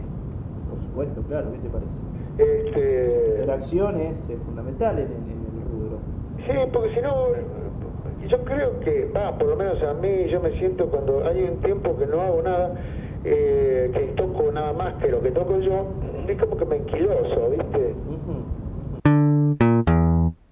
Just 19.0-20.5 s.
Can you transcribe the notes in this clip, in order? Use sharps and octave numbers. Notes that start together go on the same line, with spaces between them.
D3
A#2
E2